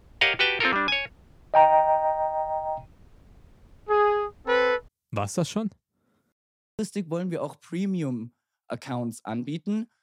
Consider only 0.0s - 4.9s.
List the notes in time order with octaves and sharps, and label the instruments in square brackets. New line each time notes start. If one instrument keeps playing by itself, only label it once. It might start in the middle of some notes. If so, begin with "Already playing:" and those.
[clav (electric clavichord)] G4 A#4 C#5 D#5 F5 F#5
F#4 G4 B4 G5 A5
C4 F4 A4 A#4
G3 D4
C#5 G#5
[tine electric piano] D#5 G5 A#5
[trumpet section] G#4
C4 A4 B4